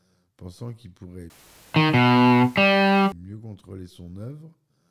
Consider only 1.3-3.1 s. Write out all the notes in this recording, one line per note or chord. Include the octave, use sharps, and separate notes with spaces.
D#3
B2
G3